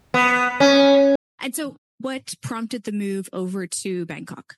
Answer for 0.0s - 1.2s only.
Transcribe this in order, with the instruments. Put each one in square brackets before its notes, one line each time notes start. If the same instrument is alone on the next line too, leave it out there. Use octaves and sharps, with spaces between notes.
[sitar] B3
C#4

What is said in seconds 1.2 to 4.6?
And so what prompted the move over to Bangkok?